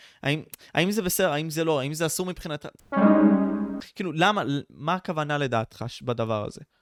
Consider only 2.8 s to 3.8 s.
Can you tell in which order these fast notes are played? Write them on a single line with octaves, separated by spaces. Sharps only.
C#4 G3 G#3 D#4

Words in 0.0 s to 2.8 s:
האם, האם זה בסדר, האם זה לא, האם זה אסור מבחינת...